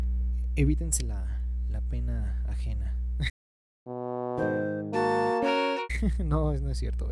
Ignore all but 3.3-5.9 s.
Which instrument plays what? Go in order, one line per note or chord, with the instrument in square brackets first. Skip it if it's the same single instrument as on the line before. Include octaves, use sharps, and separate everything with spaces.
[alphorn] B2
[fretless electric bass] G#2 D#3 [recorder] C5
[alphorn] A#3 [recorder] F#4 [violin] A5
[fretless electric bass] C#4 [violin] F#4 A#4 [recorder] C#5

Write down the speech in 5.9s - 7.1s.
no, no es cierto.